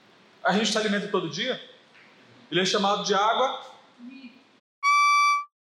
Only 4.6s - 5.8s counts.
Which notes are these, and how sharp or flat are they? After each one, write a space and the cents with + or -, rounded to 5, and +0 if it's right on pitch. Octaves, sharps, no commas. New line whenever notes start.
D6 -20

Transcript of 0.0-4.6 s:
A gente se alimenta todo dia. Ele é chamado de água.